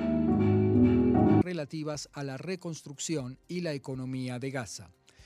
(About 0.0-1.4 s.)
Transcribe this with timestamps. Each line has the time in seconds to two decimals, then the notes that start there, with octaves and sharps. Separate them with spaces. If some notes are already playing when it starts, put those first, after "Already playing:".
Already playing: D#2 D#3 G#3 E4
0.27 G#1 G#2 D#3 F#3 F#4
0.70 E2 B2 G#3
1.14 A1 G#2 D#3 F#3 F#4